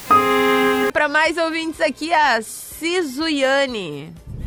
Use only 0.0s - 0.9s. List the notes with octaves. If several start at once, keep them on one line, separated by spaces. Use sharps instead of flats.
C4 G#4 D#6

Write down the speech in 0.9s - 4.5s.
pra mais ouvintes aqui, a Cizuiane.